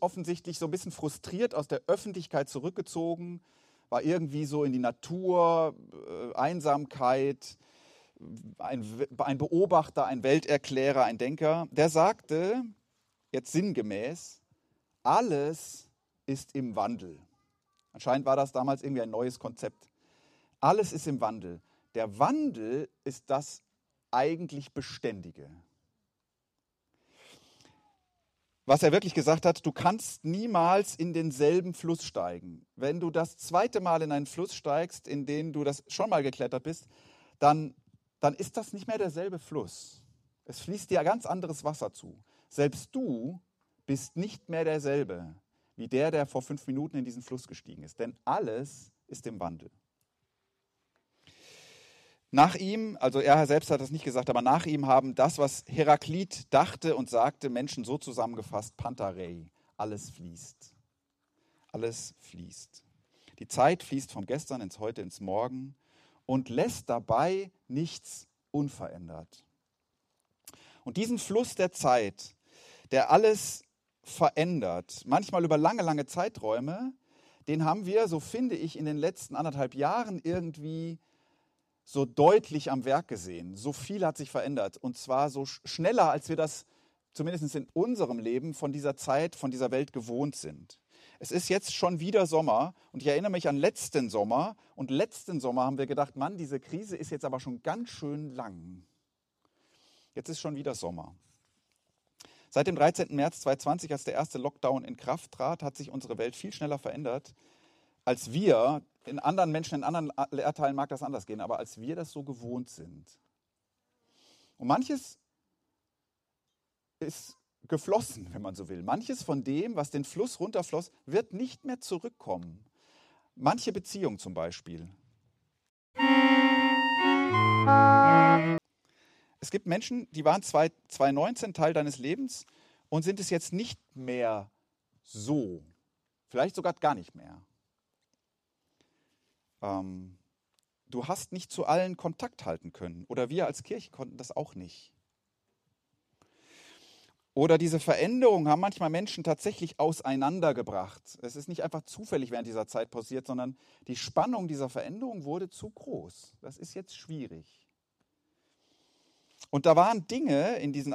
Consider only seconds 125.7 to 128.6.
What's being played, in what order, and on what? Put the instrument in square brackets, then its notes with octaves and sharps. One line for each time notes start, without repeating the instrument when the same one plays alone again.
[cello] C4 C#4 [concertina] A#5
[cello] C#4 F#4
[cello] A2 [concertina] C6
[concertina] C#4
[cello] E3 D#5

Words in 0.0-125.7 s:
offensichtlich so ein bisschen frustriert aus der Öffentlichkeit zurückgezogen, war irgendwie so in die Natur, äh, Einsamkeit, ein, ein Beobachter, ein Welterklärer, ein Denker, der sagte, jetzt sinngemäß, alles ist im Wandel. Anscheinend war das damals irgendwie ein neues Konzept. Alles ist im Wandel. Der Wandel ist das eigentlich Beständige. Was er wirklich gesagt hat, du kannst niemals in denselben Fluss steigen. Wenn du das zweite Mal in einen Fluss steigst, in den du das schon mal geklettert bist, dann, dann ist das nicht mehr derselbe Fluss. Es fließt dir ganz anderes Wasser zu. Selbst du bist nicht mehr derselbe wie der, der vor fünf Minuten in diesen Fluss gestiegen ist. Denn alles ist im Wandel. Nach ihm, also er selbst hat das nicht gesagt, aber nach ihm haben das, was Heraklit dachte und sagte, Menschen so zusammengefasst, Pantarei, alles fließt. Alles fließt. Die Zeit fließt vom Gestern ins Heute, ins Morgen und lässt dabei nichts unverändert. Und diesen Fluss der Zeit, der alles verändert, manchmal über lange, lange Zeiträume, den haben wir, so finde ich, in den letzten anderthalb Jahren irgendwie so deutlich am Werk gesehen. So viel hat sich verändert. Und zwar so schneller, als wir das zumindest in unserem Leben von dieser Zeit, von dieser Welt gewohnt sind. Es ist jetzt schon wieder Sommer und ich erinnere mich an letzten Sommer und letzten Sommer haben wir gedacht, Mann, diese Krise ist jetzt aber schon ganz schön lang. Jetzt ist schon wieder Sommer. Seit dem 13. März 2020, als der erste Lockdown in Kraft trat, hat sich unsere Welt viel schneller verändert, als wir in anderen Menschen, in anderen Erdteilen mag das anders gehen, aber als wir das so gewohnt sind. Und manches ist geflossen, wenn man so will. Manches von dem, was den Fluss runterfloss, wird nicht mehr zurückkommen. Manche Beziehungen zum Beispiel.